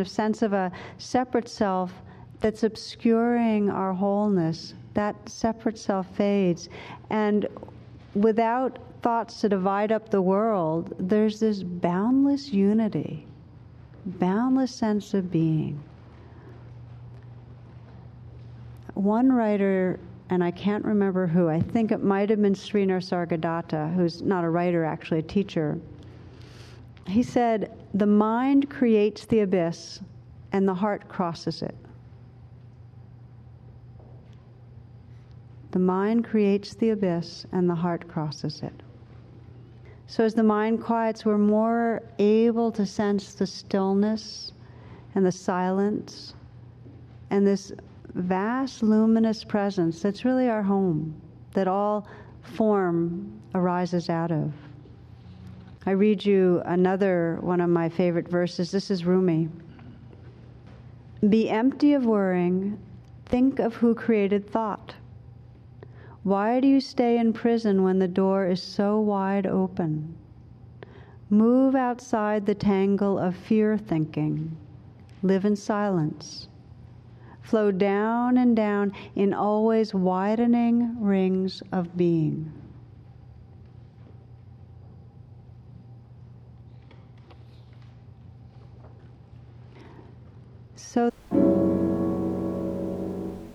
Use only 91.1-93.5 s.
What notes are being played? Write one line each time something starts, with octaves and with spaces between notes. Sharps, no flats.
F#1 B2 G3 C#4 E4 C#5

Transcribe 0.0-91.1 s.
of sense of a separate self that's obscuring our wholeness, that separate self fades. And without thoughts to divide up the world, there's this boundless unity, boundless sense of being. One writer, and I can't remember who, I think it might have been Sri Nisargadatta, who's not a writer, actually, a teacher. He said, The mind creates the abyss and the heart crosses it. The mind creates the abyss and the heart crosses it. So, as the mind quiets, we're more able to sense the stillness and the silence and this vast luminous presence that's really our home, that all form arises out of. I read you another one of my favorite verses. This is Rumi. Be empty of worrying, think of who created thought. Why do you stay in prison when the door is so wide open? Move outside the tangle of fear thinking. Live in silence. Flow down and down in always widening rings of being. So,